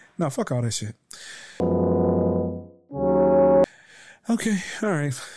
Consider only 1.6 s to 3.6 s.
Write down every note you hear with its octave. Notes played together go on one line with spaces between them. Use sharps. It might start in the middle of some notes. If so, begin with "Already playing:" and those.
Already playing: F#2 F3 G#3 B3
D#2 C#3 F#3 C#4